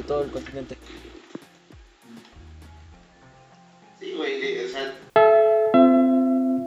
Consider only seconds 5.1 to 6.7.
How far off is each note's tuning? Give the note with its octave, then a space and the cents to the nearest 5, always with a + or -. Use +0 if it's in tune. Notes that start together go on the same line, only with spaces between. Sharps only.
A4 -30 E5 +20
C4 -15 F4 -15 E5 +30